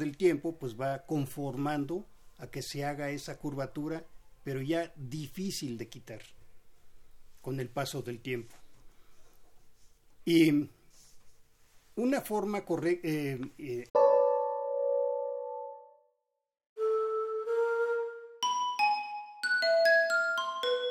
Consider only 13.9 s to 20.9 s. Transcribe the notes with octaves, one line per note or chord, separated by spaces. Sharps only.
B4 C#5 D5 A5
A4
A#4
B5
G#5
F#6
E5
G#6
F6
C6
B4